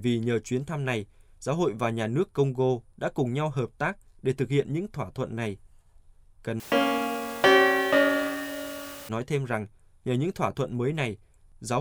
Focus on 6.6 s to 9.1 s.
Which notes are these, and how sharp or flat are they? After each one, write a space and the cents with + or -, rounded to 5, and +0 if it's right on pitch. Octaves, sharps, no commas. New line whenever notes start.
A#3 +0 C#4 +0
C#4 -30 G4 -40 D5 -40
C#4 +35 D#5 -35